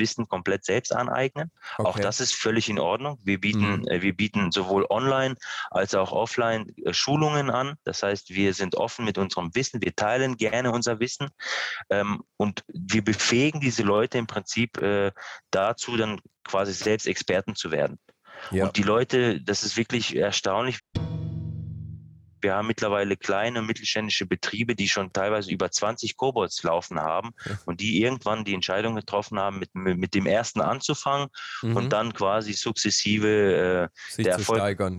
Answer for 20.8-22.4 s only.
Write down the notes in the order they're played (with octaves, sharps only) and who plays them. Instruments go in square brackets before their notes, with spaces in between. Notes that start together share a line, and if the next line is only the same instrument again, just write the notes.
[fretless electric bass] F2 A2 D#3 E3